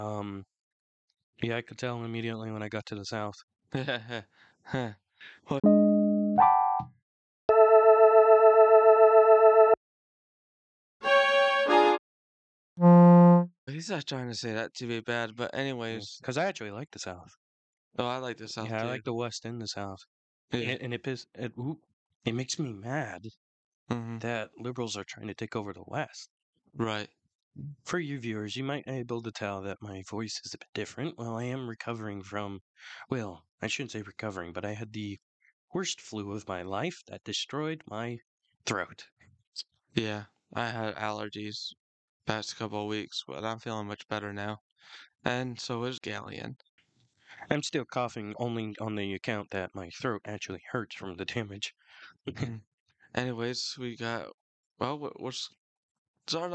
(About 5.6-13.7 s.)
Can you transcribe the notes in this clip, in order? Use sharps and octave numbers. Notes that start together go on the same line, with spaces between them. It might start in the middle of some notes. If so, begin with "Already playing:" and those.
G#3 D4 D#5
F#5 G5 A5 B5 D6
A4 E5
C#5 G5
D4 F4 G#4 G#5 A#5
F3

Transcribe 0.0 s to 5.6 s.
um, yeah, I could tell immediately when I got to the South well,